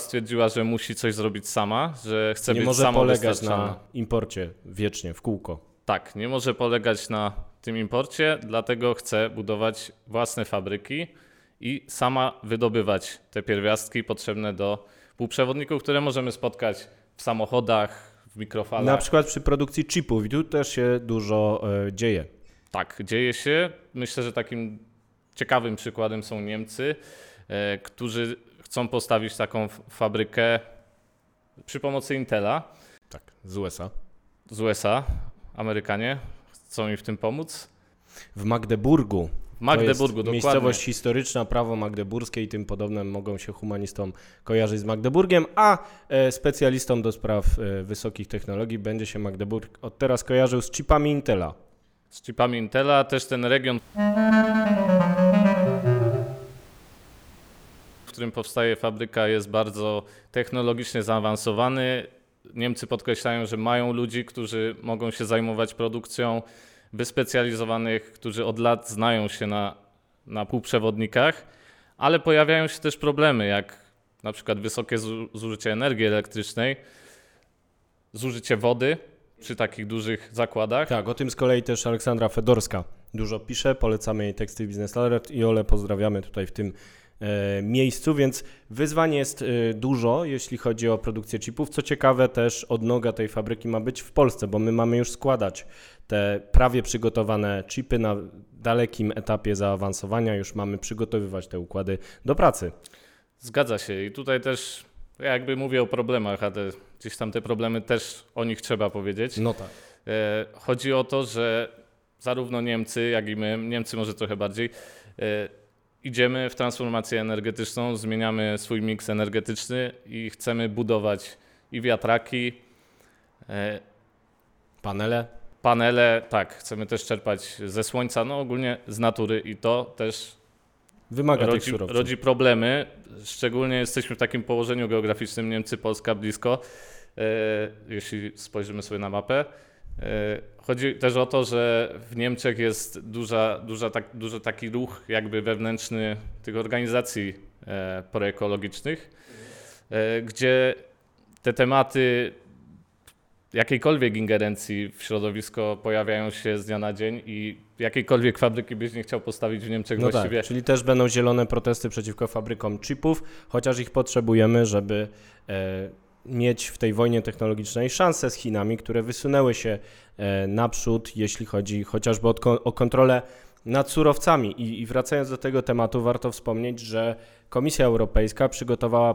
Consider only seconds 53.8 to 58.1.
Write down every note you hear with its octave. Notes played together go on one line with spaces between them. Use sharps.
G#3
A3
A3
A3
A3
G#3
G3
F#3
F3
F#3
G#3
G3
F#3
C3
B2
A#2
C3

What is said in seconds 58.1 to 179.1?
w którym powstaje fabryka jest bardzo technologicznie zaawansowany. Niemcy podkreślają, że mają ludzi, którzy mogą się zajmować produkcją, wyspecjalizowanych, którzy od lat znają się na, na półprzewodnikach ale pojawiają się też problemy, jak na przykład wysokie zużycie energii elektrycznej, zużycie wody przy takich dużych zakładach. Tak, o tym z kolei też Aleksandra Fedorska dużo pisze, polecamy jej teksty Business Alert i Ole pozdrawiamy tutaj w tym e, miejscu, więc wyzwań jest e, dużo, jeśli chodzi o produkcję chipów. Co ciekawe, też odnoga tej fabryki ma być w Polsce, bo my mamy już składać te prawie przygotowane chipy na dalekim etapie zaawansowania, już mamy przygotowywać te układy do pracy. Zgadza się i tutaj też ja jakby mówię o problemach, ale gdzieś tam te problemy też o nich trzeba powiedzieć. No tak. E, chodzi o to, że zarówno Niemcy, jak i my, Niemcy może trochę bardziej, e, idziemy w transformację energetyczną, zmieniamy swój miks energetyczny i chcemy budować i wiatraki, e, panele panele, tak, chcemy też czerpać ze słońca, no ogólnie z natury i to też wymaga rodzi, tych rodzi problemy. Szczególnie jesteśmy w takim położeniu geograficznym Niemcy, Polska blisko, e, jeśli spojrzymy sobie na mapę. E, chodzi też o to, że w Niemczech jest duża, duża, tak, duży taki ruch jakby wewnętrzny tych organizacji e, proekologicznych, gdzie te tematy jakiejkolwiek ingerencji w środowisko pojawiają się z dnia na dzień i jakiejkolwiek fabryki byś nie chciał postawić w Niemczech no właściwie. Tak, czyli też będą zielone protesty przeciwko fabrykom chipów, chociaż ich potrzebujemy, żeby e, mieć w tej wojnie technologicznej szansę z Chinami, które wysunęły się e, naprzód, jeśli chodzi chociażby o, o kontrolę nad surowcami. I, I wracając do tego tematu, warto wspomnieć, że Komisja Europejska przygotowała